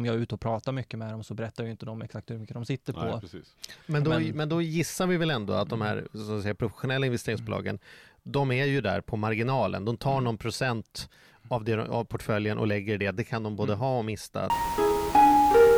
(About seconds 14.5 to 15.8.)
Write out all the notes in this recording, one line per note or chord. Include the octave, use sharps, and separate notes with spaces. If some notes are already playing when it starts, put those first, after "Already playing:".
Already playing: A#5
E4 G#4
D4 G#5
G4 A#4